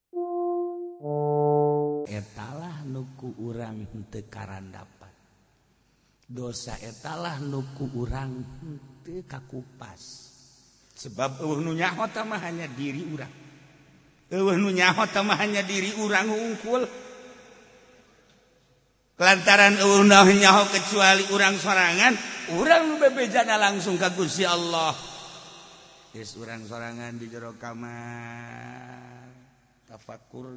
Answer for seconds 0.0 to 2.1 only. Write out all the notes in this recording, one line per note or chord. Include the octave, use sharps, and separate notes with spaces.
F4
D3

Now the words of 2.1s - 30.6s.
etalah nuku urang tekaran dapat dosa etalah nuku urang teu kakupas. Sebab eueuh nu nyaho mah hanya diri urang. Eueuh nu nyaho mah hanya diri urang ungkul lantaran eueuh nu nyaho kecuali urang sorangan urang nu bebejana langsung ka Gusti Allah. Geus urang sorangan di jero kamar. Tafakur